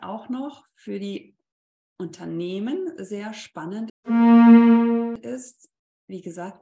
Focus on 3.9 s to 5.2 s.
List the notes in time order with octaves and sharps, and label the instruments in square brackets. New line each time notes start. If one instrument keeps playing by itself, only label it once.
[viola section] A#3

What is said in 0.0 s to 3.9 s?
auch noch für die Unternehmen sehr spannend